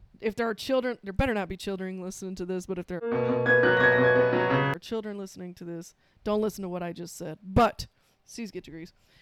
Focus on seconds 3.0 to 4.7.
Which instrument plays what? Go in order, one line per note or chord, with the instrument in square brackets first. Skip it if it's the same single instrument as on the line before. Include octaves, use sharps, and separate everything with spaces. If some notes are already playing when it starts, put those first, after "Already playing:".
Already playing: [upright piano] A#3
B2
B2
B3 G#6
F#3 F#6
A#6
B2 G#6
A#6
B2
G#6
B3
F#3
C#3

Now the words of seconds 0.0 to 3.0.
If there are children, there better not be children listening to this, but if there